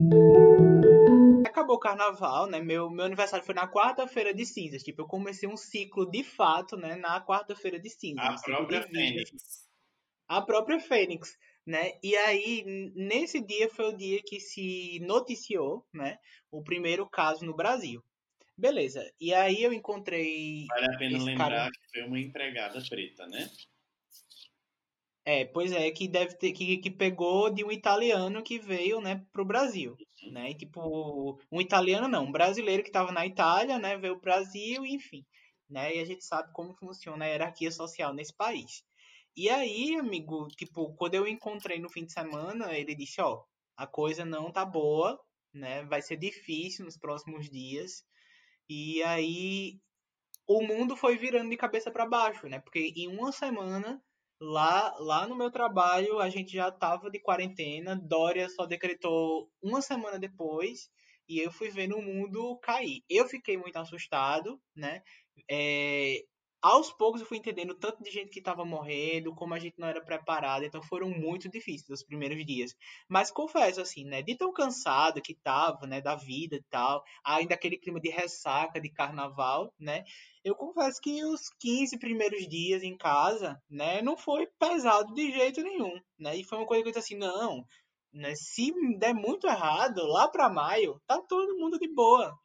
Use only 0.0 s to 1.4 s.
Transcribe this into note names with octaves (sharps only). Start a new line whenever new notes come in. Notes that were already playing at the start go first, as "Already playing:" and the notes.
Already playing: E3
A4
F#4
E3
A4
B3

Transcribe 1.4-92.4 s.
acabou o carnaval, né? Meu, meu aniversário foi na quarta-feira de cinzas. Tipo, eu comecei um ciclo de fato, né? Na quarta-feira de cinzas. A um própria Fênix. A própria Fênix, né? E aí, nesse dia foi o dia que se noticiou, né? O primeiro caso no Brasil. Beleza. E aí eu encontrei. Vale a pena lembrar cara... que foi uma empregada preta, né? É, pois é, que deve ter que, que pegou de um italiano que veio, né, pro Brasil, uhum. né? E, tipo, um italiano não, um brasileiro que estava na Itália, né, veio pro Brasil, enfim, né? E a gente sabe como funciona a hierarquia social nesse país. E aí, amigo, tipo, quando eu encontrei no fim de semana, ele disse, ó, a coisa não tá boa, né? Vai ser difícil nos próximos dias. E aí o mundo foi virando de cabeça para baixo, né? Porque em uma semana lá lá no meu trabalho a gente já tava de quarentena, Dória só decretou uma semana depois e eu fui vendo o mundo cair. Eu fiquei muito assustado, né? É, aos poucos eu fui entendendo tanto de gente que estava morrendo, como a gente não era preparado, então foram muito difíceis os primeiros dias. Mas confesso assim, né, de tão cansado que tava, né, da vida e tal, ainda aquele clima de ressaca de carnaval, né? Eu confesso que os 15 primeiros dias em casa, né, não foi pesado de jeito nenhum, né? E foi uma coisa que eu disse assim, não, né, se der muito errado, lá para maio, tá todo mundo de boa,